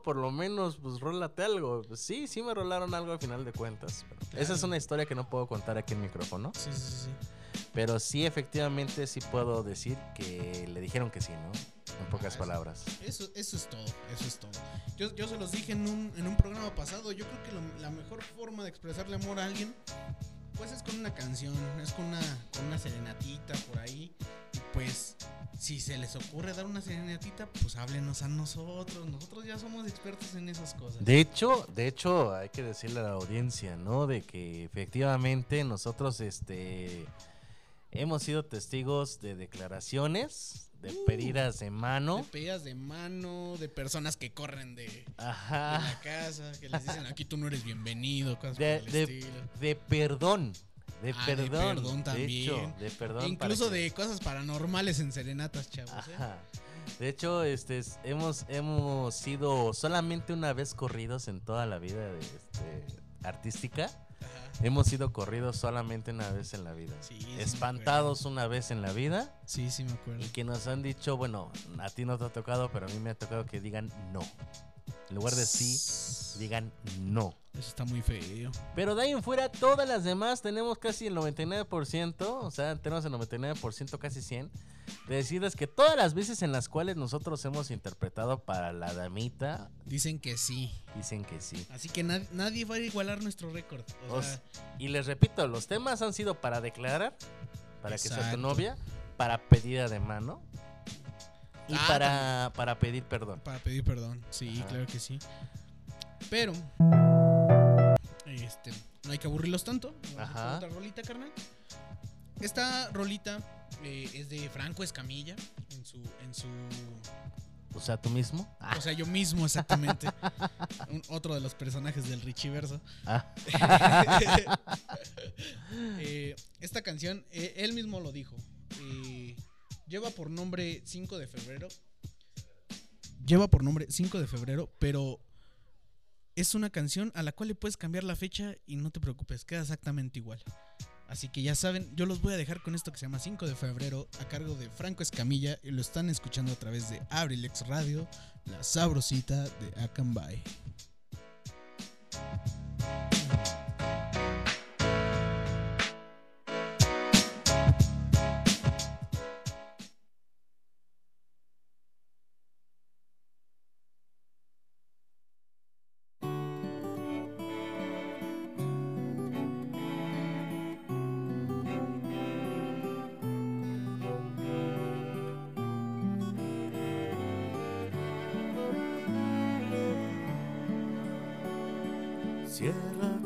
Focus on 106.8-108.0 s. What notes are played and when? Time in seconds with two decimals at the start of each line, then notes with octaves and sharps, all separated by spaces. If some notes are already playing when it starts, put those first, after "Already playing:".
Already playing: E3
106.92 B2 E5
107.49 B2 D5
107.78 E5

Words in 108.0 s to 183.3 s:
este, no hay que aburrirlos tanto. Vamos Ajá. Otra rolita, carnal. Esta rolita eh, es de Franco Escamilla. En su, en su. O sea, tú mismo. Ah, O sea, yo mismo exactamente. Un- otro de los personajes del Richie Verso. ah. Eh, esta canción, eh, él mismo lo dijo. eh, lleva por nombre 5 de febrero. Lleva por nombre 5 de febrero, pero es una canción a la cual le puedes cambiar la fecha y no te preocupes, queda exactamente igual. Así que ya saben, yo los voy a dejar con esto que se llama 5 de febrero a cargo de Franco Escamilla y lo están escuchando a través de Abrilex Radio, la sabrosita de Acambay. Cierra